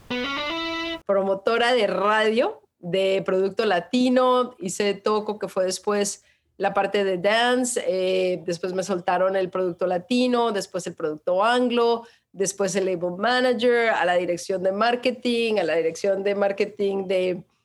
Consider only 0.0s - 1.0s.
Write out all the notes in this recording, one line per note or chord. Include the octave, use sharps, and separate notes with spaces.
B3
C#4
D4
E4